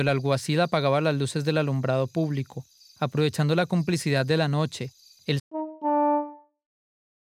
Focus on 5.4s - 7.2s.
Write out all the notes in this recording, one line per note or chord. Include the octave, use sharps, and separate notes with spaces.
D#4
D4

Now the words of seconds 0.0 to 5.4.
el alguacil apagaba las luces del alumbrado público, aprovechando la complicidad de la noche, el